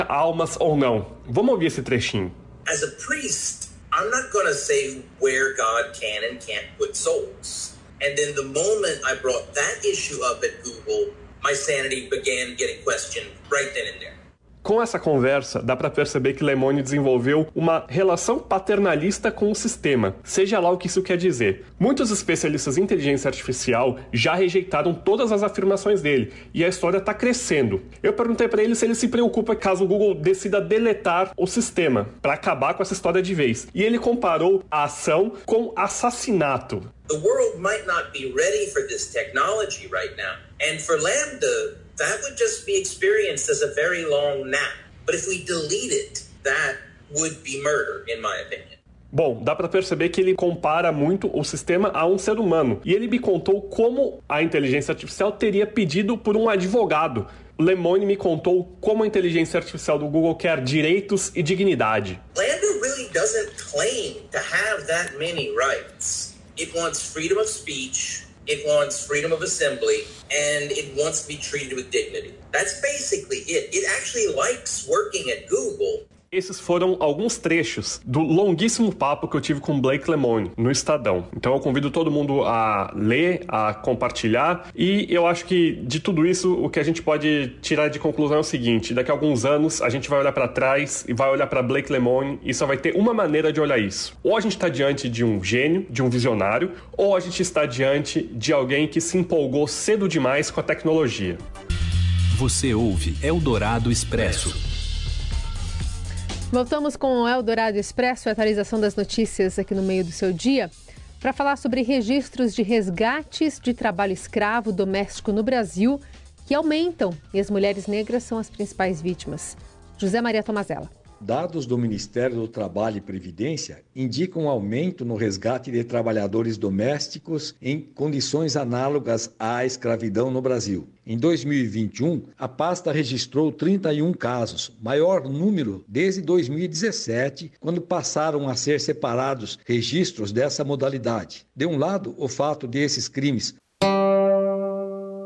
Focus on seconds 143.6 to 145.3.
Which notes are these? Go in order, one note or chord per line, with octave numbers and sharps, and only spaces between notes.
G3